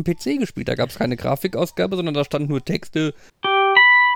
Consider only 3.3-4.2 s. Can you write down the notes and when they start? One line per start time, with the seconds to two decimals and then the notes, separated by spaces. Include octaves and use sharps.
3.44 G4
3.77 B5